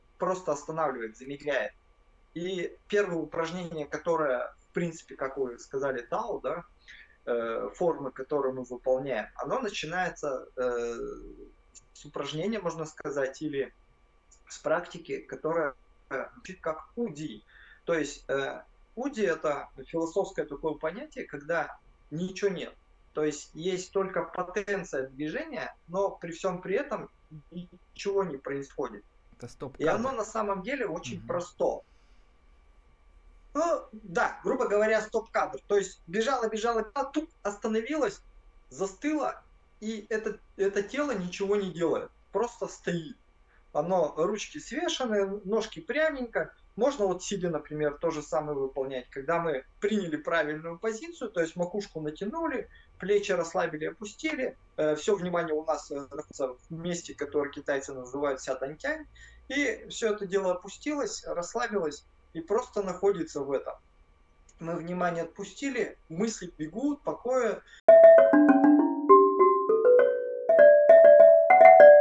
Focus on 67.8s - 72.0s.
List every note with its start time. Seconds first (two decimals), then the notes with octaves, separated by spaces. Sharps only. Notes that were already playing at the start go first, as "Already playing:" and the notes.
67.88 E5
68.04 E5
68.18 C#5
68.33 D4
68.49 C#4
68.64 D4
68.79 E4
69.09 G4
69.39 F#4
69.69 A4
69.85 B4
69.99 C#5
70.49 E5
70.59 D5
70.89 E5
71.04 D5
71.20 E5
71.50 F#5
71.61 E5
71.65 F#5
71.80 D5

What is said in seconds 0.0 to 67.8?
просто останавливает, замедляет. И первое упражнение, которое, в принципе, как вы сказали, Тау, да, э, формы, которые мы выполняем, оно начинается э, с упражнения, можно сказать, или с практики, которая звучит как УДИ. То есть э, УДИ это философское такое понятие, когда ничего нет. То есть есть только потенция движения, но при всем при этом ничего не происходит. Это стоп И оно на самом деле очень угу. просто. Ну, да, грубо говоря, стоп-кадр. То есть бежала, бежала, тут остановилась, застыла, и это, это тело ничего не делает, просто стоит. Оно, ручки свешены, ножки пряменько, можно вот сидя, например, то же самое выполнять, когда мы приняли правильную позицию, то есть макушку натянули, плечи расслабили, опустили, э, все внимание у нас э, находится в месте, которое китайцы называют сятантянь, и все это дело опустилось, расслабилось и просто находится в этом. Мы внимание отпустили, мысли бегут, покоя,